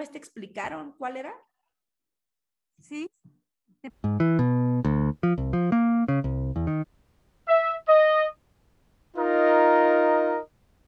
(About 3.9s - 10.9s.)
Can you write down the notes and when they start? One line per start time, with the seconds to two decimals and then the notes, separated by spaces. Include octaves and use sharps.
4.04 G#2
4.20 E3
4.39 B2
4.85 D2
5.23 F3
5.38 C2
5.53 F3
5.72 A#3
6.08 C#3
6.24 C2
6.56 E2
6.67 D#3
7.48 E5
7.89 D#5
9.17 D#4 F4 A#4 D#5